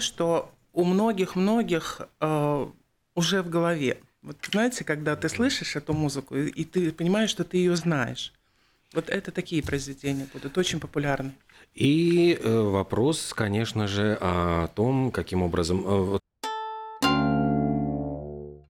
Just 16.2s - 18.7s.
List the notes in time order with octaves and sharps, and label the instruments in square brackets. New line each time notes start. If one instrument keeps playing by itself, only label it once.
[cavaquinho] A4
[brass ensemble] D2 [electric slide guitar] C#4 D4 G5 [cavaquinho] F5 C6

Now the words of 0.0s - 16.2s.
что у многих-многих э, уже в голове. Вот знаете, когда ты слышишь эту музыку, и ты понимаешь, что ты ее знаешь. Вот это такие произведения будут очень популярны. И э, вопрос, конечно же, о том, каким образом... Э,